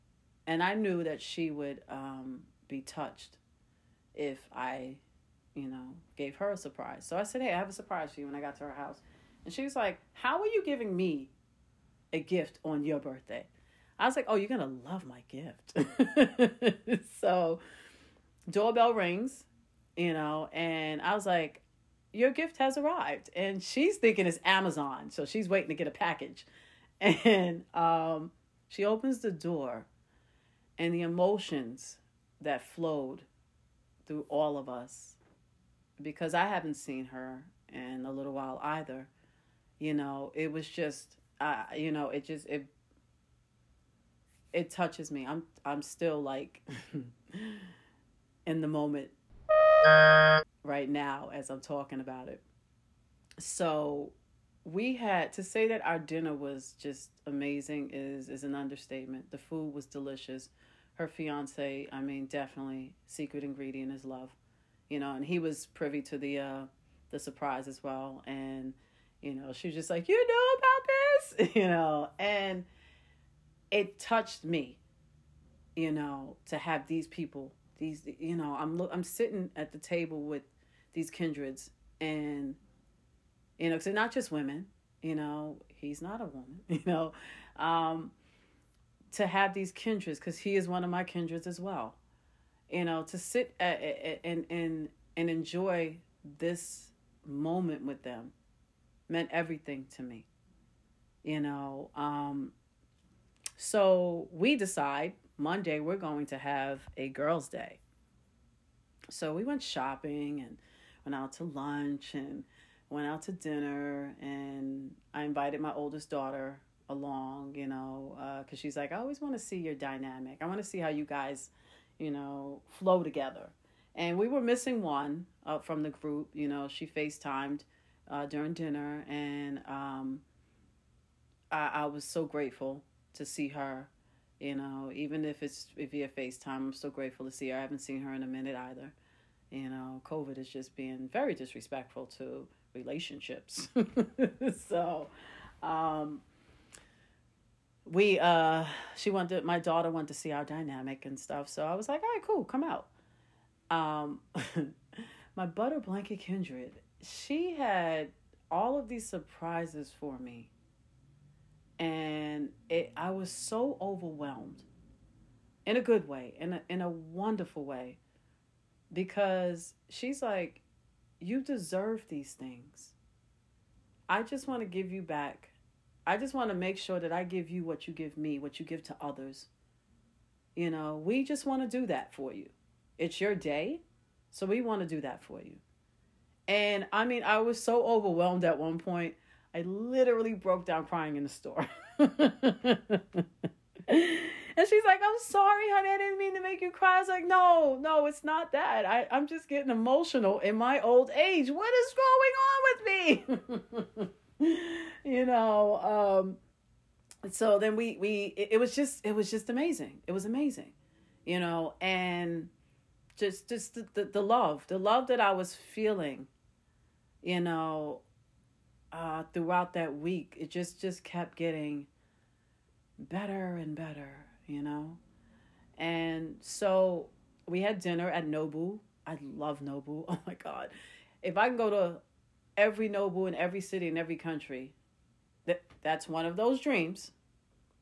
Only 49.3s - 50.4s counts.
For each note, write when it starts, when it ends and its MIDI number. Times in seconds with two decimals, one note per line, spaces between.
49.51 50.37 75
49.84 50.37 51
49.84 50.37 91
49.84 50.37 92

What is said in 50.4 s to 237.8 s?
right now as I'm talking about it. So we had to say that our dinner was just amazing is is an understatement. The food was delicious. Her fiance, I mean, definitely secret ingredient is love. You know, and he was privy to the uh the surprise as well and you know, she was just like, "You know about this?" you know, and it touched me. You know, to have these people these you know i'm i'm sitting at the table with these kindreds and you know because they're not just women you know he's not a woman you know um to have these kindreds because he is one of my kindreds as well you know to sit at, at, and and and enjoy this moment with them meant everything to me you know um so we decide Monday we're going to have a girls' day. So we went shopping and went out to lunch and went out to dinner and I invited my oldest daughter along, you know, because uh, she's like, I always want to see your dynamic. I want to see how you guys, you know, flow together. And we were missing one uh, from the group. You know, she FaceTimed uh, during dinner, and um, I, I was so grateful to see her you know, even if it's via FaceTime, I'm so grateful to see her. I haven't seen her in a minute either. You know, COVID is just being very disrespectful to relationships. so, um, we uh she wanted my daughter wanted to see our dynamic and stuff so i was like all right cool come out um my butter blanket kindred she had all of these surprises for me and it I was so overwhelmed in a good way, in a in a wonderful way. Because she's like, You deserve these things. I just want to give you back. I just want to make sure that I give you what you give me, what you give to others. You know, we just want to do that for you. It's your day, so we want to do that for you. And I mean, I was so overwhelmed at one point. I literally broke down crying in the store. and she's like, I'm sorry, honey. I didn't mean to make you cry. I was like, no, no, it's not that. I, I'm just getting emotional in my old age. What is going on with me? you know, um, so then we, we, it, it was just, it was just amazing. It was amazing, you know, and just, just the, the, the love, the love that I was feeling, you know, uh, throughout that week, it just just kept getting better and better, you know. And so we had dinner at Nobu. I love Nobu. Oh my god, if I can go to every Nobu in every city in every country, that that's one of those dreams.